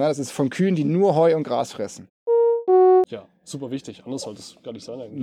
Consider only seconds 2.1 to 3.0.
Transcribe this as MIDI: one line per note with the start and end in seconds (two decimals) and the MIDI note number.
2.28 2.57 70
2.68 3.01 66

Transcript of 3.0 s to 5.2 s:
Ja, super wichtig. Anders sollte es gar nicht sein eigentlich.